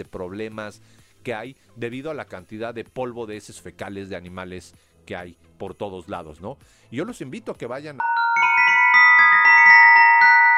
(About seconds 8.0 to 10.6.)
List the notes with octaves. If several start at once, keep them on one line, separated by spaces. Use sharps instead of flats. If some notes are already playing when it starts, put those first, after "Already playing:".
Already playing: A#5 F#6
F6
C#7
B5 D#7
B6
B5 C#7
D#6 B6
D#6 G#6
A#6
A#5 B6
C#7
B6
A#5 A#6
A#6
A#5 A#6
F#6 B6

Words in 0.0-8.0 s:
problemas, que hay debido a la cantidad de polvo de heces fecales de animales que hay por todos lados, ¿no? Y yo los invito a que vayan